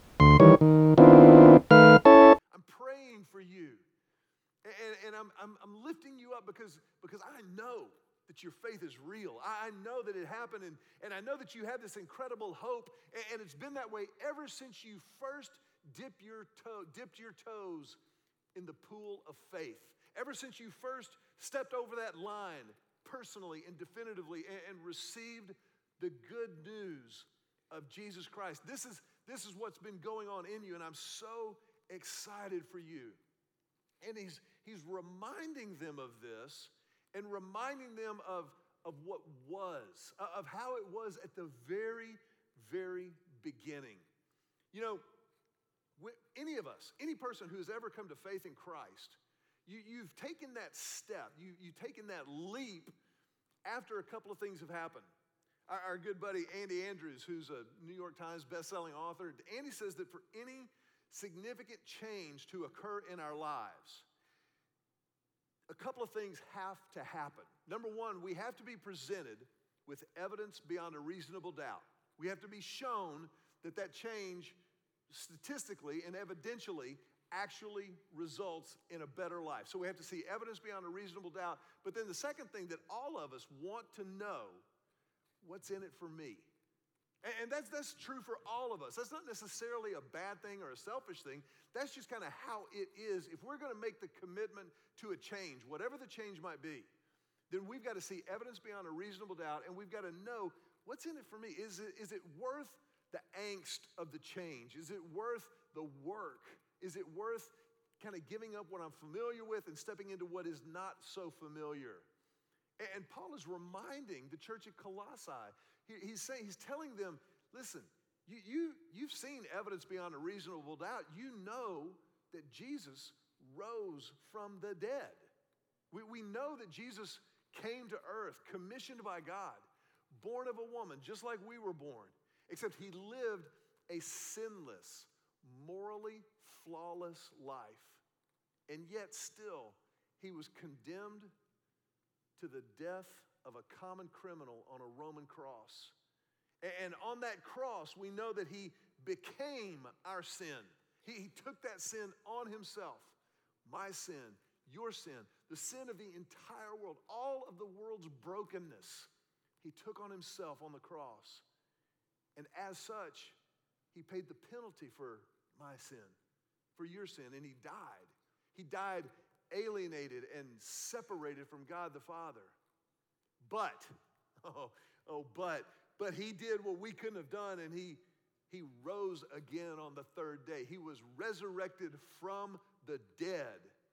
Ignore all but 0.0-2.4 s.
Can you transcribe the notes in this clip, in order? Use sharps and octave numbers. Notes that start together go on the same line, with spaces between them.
D2 C6
D#3 E3 G3 C#5
D#3
D#3 B3 C4 D4 E4 F4
D#3 A3 B4 F5 F6
C#4 E4 A4 C#5 A5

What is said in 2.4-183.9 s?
I'm praying for you. And, and I'm, I'm, I'm, lifting you up because, because I know that your faith is real. I, I know that it happened, and, and I know that you have this incredible hope. And, and it's been that way ever since you first dip your toe, dipped your toes in the pool of faith. Ever since you first stepped over that line personally and definitively and, and received the good news of Jesus Christ. This is, this is what's been going on in you, and I'm so excited for you. And he's, he's reminding them of this and reminding them of, of what was, uh, of how it was at the very, very beginning. You know, any of us, any person who has ever come to faith in Christ, you, you've taken that step, you, you've taken that leap after a couple of things have happened. Our, our good buddy Andy Andrews, who's a New York Times bestselling author, Andy says that for any significant change to occur in our lives, a couple of things have to happen. Number one, we have to be presented with evidence beyond a reasonable doubt. We have to be shown that that change statistically and evidentially actually results in a better life. So we have to see evidence beyond a reasonable doubt. But then the second thing that all of us want to know what's in it for me? And that's, that's true for all of us. That's not necessarily a bad thing or a selfish thing. That's just kind of how it is. If we're going to make the commitment to a change, whatever the change might be, then we've got to see evidence beyond a reasonable doubt and we've got to know what's in it for me. Is it, is it worth the angst of the change? Is it worth the work? Is it worth kind of giving up what I'm familiar with and stepping into what is not so familiar? And Paul is reminding the church at Colossae, he's saying, he's telling them, listen, you, you, you've seen evidence beyond a reasonable doubt. You know that Jesus rose from the dead. We, we know that Jesus came to earth, commissioned by God, born of a woman, just like we were born, except he lived a sinless, morally flawless life. And yet, still, he was condemned to the death of a common criminal on a Roman cross. And on that cross, we know that he became our sin. He, took that sin on himself. My sin, your sin, the sin of the entire world, all of the world's brokenness, he took on himself on the cross. And as such, he paid the penalty for my sin, for your sin, and he died. He died alienated and separated from God the Father. But, oh, oh, but, but he did what we couldn't have done, and he, he rose again on the third day. He was resurrected from the dead.